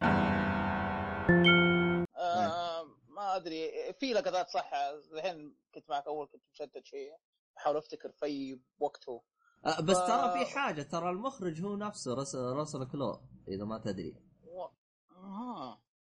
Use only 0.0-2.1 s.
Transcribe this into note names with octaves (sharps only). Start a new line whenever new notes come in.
F#1 E2 G2
F3 A6
F6 C#7 G7